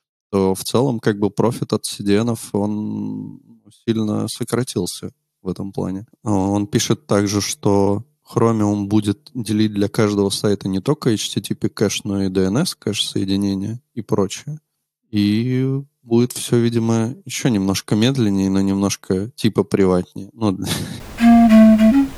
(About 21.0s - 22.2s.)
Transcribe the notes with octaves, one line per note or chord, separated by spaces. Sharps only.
A#3
A3
A3
C#4